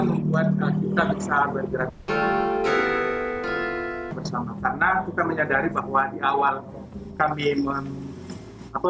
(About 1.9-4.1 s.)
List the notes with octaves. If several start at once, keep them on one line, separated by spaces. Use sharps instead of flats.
G3 A3 F4
B3 E4 A4 A#4 E5
F4 E5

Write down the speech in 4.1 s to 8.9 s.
bersama karena kita menyadari bahwa di awal kami mem, apa,